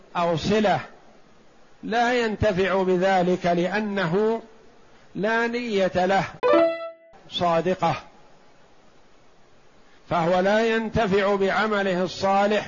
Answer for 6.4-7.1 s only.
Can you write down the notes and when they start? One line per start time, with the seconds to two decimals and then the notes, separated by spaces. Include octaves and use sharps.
6.43 B4
6.48 D5
6.53 E4
6.58 E5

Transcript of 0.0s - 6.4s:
أو صلة لا ينتفع بذلك لأنه لا نية له